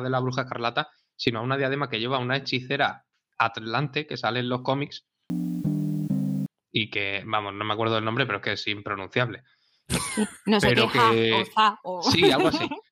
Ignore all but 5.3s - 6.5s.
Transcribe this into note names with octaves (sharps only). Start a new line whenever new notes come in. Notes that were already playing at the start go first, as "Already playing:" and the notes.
Already playing: F3 B3 D4
D#3 G3 D4
D3 G3 C4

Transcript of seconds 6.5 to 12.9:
y que, vamos, no me acuerdo del nombre, pero es que es impronunciable. No sé Pero que- o Sí, algo así.